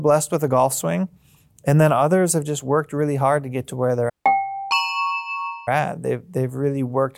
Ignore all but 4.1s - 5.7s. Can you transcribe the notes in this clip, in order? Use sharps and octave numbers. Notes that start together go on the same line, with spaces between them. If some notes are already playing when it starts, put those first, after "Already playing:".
G5
A#5 C#6 E7